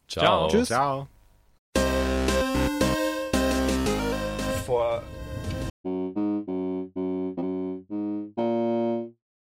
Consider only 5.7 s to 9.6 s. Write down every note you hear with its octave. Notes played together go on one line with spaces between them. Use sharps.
F#2
G#2
F#2
F#2
F2
F#2
G#2
A#2